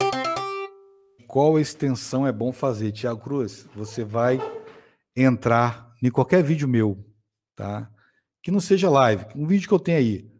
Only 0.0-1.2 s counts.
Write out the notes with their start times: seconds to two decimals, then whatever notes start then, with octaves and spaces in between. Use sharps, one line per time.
0.01 G4
0.12 C4
0.24 E4
0.36 G4